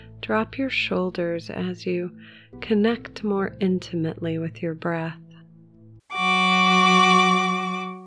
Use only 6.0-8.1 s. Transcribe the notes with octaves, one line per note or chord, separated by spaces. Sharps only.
F#3 F#4 D6